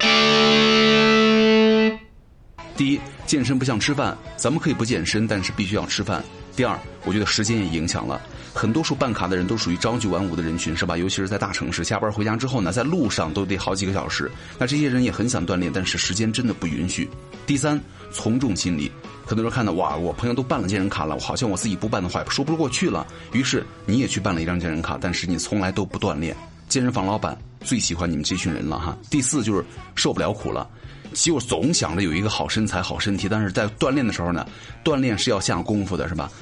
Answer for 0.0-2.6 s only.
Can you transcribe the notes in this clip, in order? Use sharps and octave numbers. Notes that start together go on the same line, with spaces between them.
A3 D5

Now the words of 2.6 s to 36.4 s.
第一，健身不像吃饭，咱们可以不健身，但是必须要吃饭。第二，我觉得时间也影响了，很多数办卡的人都属于朝九晚五的人群，是吧？尤其是在大城市，下班回家之后呢，在路上都得好几个小时。那这些人也很想锻炼，但是时间真的不允许。第三，从众心理，很多人看到哇，我朋友都办了健身卡了，好像我自己不办的话也说不过去了。于是你也去办了一张健身卡，但是你从来都不锻炼。健身房老板最喜欢你们这群人了哈。第四就是受不了苦了，就总想着有一个好身材、好身体，但是在锻炼的时候呢，锻炼是要下功夫的，是吧？